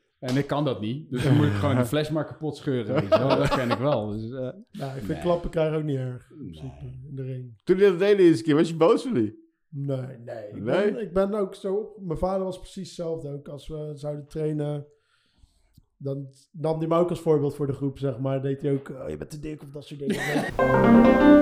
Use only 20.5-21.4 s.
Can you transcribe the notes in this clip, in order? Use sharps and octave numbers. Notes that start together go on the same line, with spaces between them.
C3 C5
G3 A#4
A#3
G3
C4
G3 C4
G3 D4